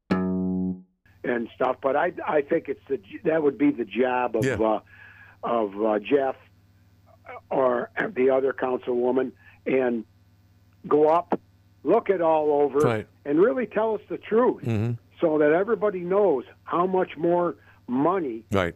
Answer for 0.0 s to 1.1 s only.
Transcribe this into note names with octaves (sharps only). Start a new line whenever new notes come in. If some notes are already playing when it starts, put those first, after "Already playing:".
F#2